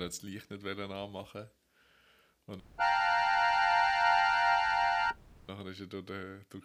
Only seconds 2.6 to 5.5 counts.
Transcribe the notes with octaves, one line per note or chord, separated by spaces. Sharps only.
F5 G5 A5 A#5 F6 F#6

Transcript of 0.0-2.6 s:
hat das Licht nicht anmachen. Und